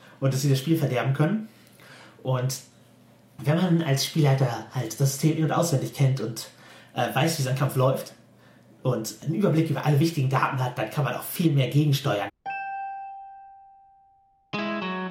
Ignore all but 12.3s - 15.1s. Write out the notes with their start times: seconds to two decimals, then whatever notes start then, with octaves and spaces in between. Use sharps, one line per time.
12.46 G5 E7
14.54 G#3 E4
14.82 F#3